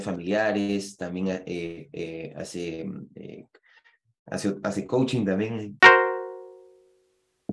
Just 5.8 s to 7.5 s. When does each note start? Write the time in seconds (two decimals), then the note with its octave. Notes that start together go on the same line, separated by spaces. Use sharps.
5.83 F#4 A#4 C5